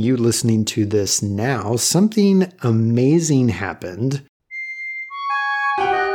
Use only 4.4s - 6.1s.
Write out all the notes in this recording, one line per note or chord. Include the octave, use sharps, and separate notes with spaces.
C7
C#6
G#5
G4 F#5 G5
D#5 F#6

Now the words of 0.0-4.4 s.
you listening to this now, something amazing happened.